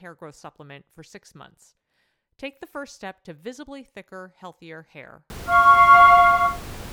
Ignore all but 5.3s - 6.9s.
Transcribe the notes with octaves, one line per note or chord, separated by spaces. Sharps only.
F5 C#6 F6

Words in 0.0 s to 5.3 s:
Hair Growth Supplement for six months. Take the first step to visibly thicker, healthier hair.